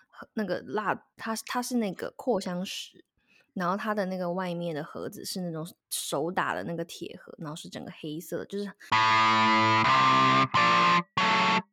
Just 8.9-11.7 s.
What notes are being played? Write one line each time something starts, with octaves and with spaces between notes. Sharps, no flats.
A2
C2 C3
F3 D5
F#3 A3